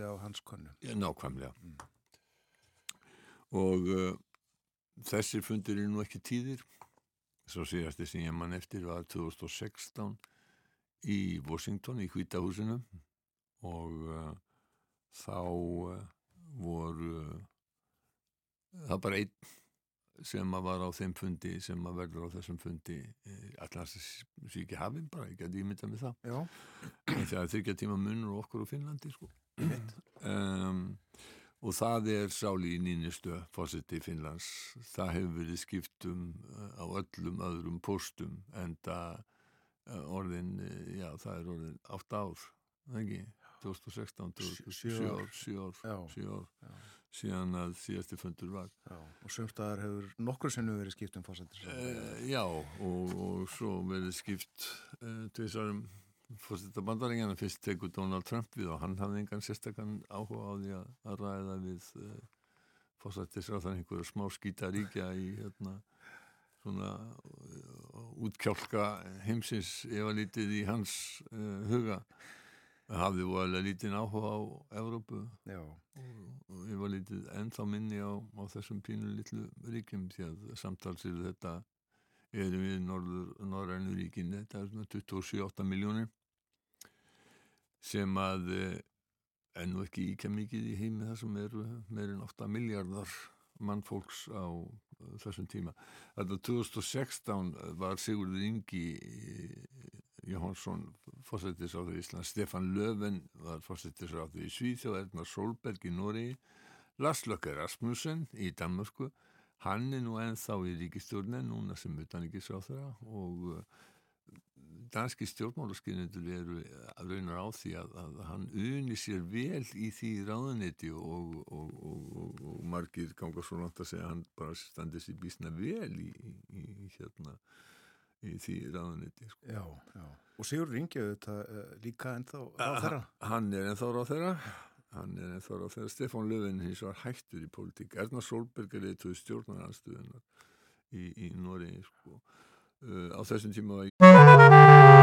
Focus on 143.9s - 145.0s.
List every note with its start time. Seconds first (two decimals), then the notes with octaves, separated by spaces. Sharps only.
144.02 F#3 C#5
144.13 B4
144.18 D3
144.26 B4
144.35 C#3 A#4
144.50 D3 G4
144.67 D3
144.83 C#3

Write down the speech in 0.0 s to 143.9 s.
á hans konu. Já, nákvæmlega. Og uh, þessir fundir eru nú ekki tíðir. Svo síðasti sem ég mann eftir var 2016 í Washington í Hvítahúsinu og uh, þá uh, voru það bara einn sem að var á þeim fundi sem að verður á þessum fundi allans sé ekki hafinn bara, ég geti ímyndað með það. Þegar þryggja tíma munur okkur á Finnlandi sko. um, og það er sáli í nýnistu fósiti Finnlands. Það hefur verið skiptum á öllum öðrum póstum en það orðin já það er orðin átt ár það ekki 2016, 2017, Sjö 7 ár. ár, 7 ár, Já. sjö ár Já. síðan að síðasti fundur var já, og sumstaðar hefur nokkur sinnum verið skipt um fórsættis. Uh, já, og, og svo verið skipt uh, tvisarum fórsetta bandaríkjana fyrst tekur Donald Trump við og hann hafði engan sérstakann áhuga á því að, ræða við uh, fórsættisráðan einhverja smá skítaríkja í hérna svona útkjálka heimsins ef að lítið í hans uh, huga hafði voðalega lítinn áhuga á Evrópu. Já, og ég var lítið ennþá minni á, á þessum pínu litlu ríkjum því að samtalsir þetta erum við norrænu ríkin þetta er svona 27-8 miljónir sem að eh, er nú ekki íkja mikið í heimi þar sem eru meirinn 8 miljardar mannfólks á eh, þessum tíma. Þetta 2016 var Sigurður Ingi Jóhansson fórsættisráður í Ísland, Stefan Löfven var fórsættisráður í Svíþjóð, Erna Solberg í Noregi, Lars Løkke Rasmussen í Danmarku, hann er nú ennþá í ríkistjórnin núna sem utaníkisráður og uh, danski stjórnmálaskinnendur eru að raunar á því að, að hann uni sér vel í því ráðunetti og, og, og, og, margir ganga svo langt að segja að hann bara standi sér bísna vel í, í, í hérna í því ráðunetti sko. já, já. Og Sigur Ringjöðu þetta uh, líka ennþá á þeirra. Hann er ennþá ráð þeirra hann er ennþá ráð þeirra Stefán Löfven hins var hættur í pólitík Erna Solberg er eitthvað stjórnaranstöðunar í, í Noregi sko. Uh, á þessum tíma var